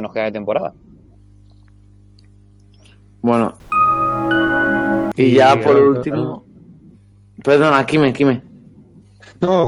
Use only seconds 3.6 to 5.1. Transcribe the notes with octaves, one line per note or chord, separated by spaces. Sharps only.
B2 G#3 C#4 E4 D#6
F#6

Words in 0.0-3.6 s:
nos queda de temporada. Bueno,